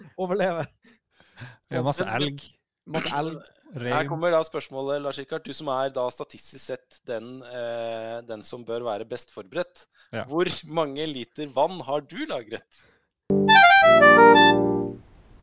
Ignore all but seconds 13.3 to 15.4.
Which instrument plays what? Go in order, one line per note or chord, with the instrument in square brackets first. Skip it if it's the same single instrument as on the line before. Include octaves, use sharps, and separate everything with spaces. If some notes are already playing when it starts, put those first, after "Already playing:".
Already playing: [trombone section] G2 D3 G3
[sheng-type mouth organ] A5
G5
F5
G5
[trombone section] A#1 A#2 G3 D4 [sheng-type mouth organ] E5
[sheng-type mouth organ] D5
A#4
A5